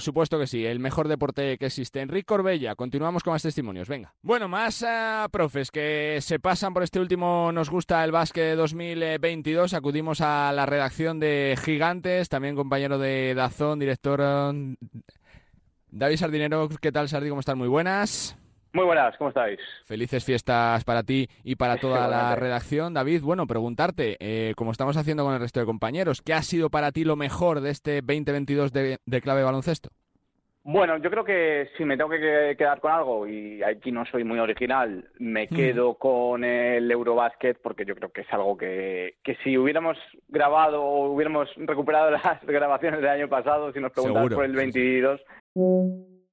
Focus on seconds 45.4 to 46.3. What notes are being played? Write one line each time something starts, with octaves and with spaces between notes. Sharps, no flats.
F#3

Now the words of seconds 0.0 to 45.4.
supuesto que sí, el mejor deporte que existe. Enrique Corbella, continuamos con más testimonios, venga. Bueno, más uh, profes que se pasan por este último Nos gusta el básquet 2022. Acudimos a la redacción de Gigantes, también compañero de Dazón, director uh, David Sardinero. ¿Qué tal, Sardi? ¿Cómo están? Muy buenas. Muy buenas, ¿cómo estáis? Felices fiestas para ti y para toda la redacción. David, bueno, preguntarte, eh, como estamos haciendo con el resto de compañeros, ¿qué ha sido para ti lo mejor de este 2022 de, de clave baloncesto? Bueno, yo creo que si me tengo que quedar con algo, y aquí no soy muy original, me hmm. quedo con el Eurobasket, porque yo creo que es algo que, que si hubiéramos grabado o hubiéramos recuperado las grabaciones del año pasado, si nos preguntas por el 22,